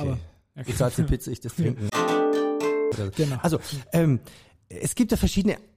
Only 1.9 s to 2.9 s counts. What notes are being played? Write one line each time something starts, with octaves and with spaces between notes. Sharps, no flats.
F3 A3 C4 D4 G4 D#5
B3 D4 G4
D5 G5
A3 C5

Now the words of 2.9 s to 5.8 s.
Oder so. Genau. Also, ähm, es gibt ja verschiedene